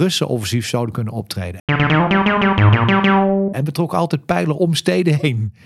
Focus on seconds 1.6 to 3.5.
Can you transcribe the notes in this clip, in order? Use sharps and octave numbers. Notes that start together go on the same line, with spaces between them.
D3
D3
D#3
F3
G3
G#3
G3
G#2
A#2
G3
G3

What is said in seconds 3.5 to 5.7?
En we trokken altijd pijlen om steden heen.